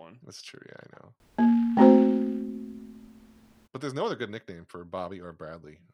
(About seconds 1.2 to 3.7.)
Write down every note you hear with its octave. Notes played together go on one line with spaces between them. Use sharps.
A#3
A3 C4 F#4 C5